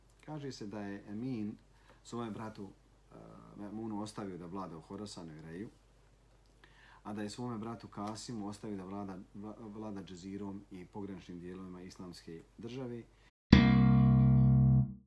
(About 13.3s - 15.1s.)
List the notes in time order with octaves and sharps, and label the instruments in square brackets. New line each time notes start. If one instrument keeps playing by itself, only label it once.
[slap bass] C2 A#3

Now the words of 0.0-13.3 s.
Kaže se da je Emin svojem bratu uh, Munu ostavio da vlada u Horasanu i Reju, a da je svome bratu Kasimu ostavio da vlada, vlada džezirom i pograničnim dijelovima islamske države